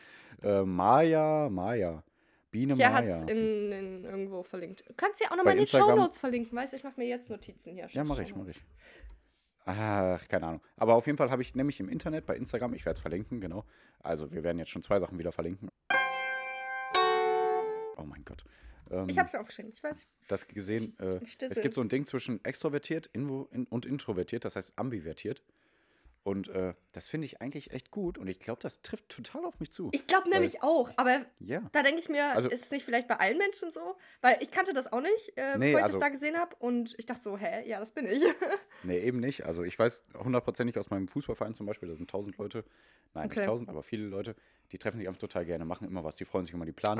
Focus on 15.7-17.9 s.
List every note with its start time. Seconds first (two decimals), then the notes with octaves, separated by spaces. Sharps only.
15.90 C5 G5
16.95 F#4 A4